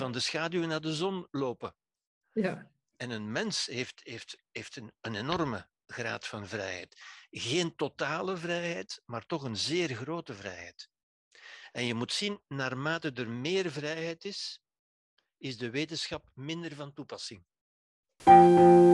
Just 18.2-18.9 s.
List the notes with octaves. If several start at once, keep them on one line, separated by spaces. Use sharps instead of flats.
F3 G5
F3